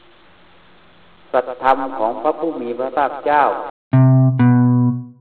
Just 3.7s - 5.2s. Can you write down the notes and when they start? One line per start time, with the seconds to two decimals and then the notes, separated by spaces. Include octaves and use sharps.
3.93 C3
4.39 B2